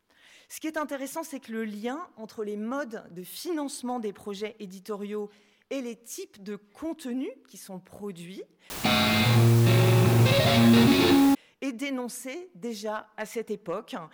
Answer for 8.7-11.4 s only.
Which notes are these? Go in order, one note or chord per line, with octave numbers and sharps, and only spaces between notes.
A3 D#5 F#5
A#2
F#3
A#2
C5
C#5
D#5
A#3 C#5 F5
F#4 A#4
C#4 F#4
F4 A4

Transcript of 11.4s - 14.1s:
est dénoncé déjà à cette époque,